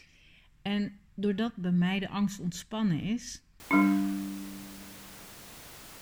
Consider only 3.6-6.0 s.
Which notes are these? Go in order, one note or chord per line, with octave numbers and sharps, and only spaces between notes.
G3 D4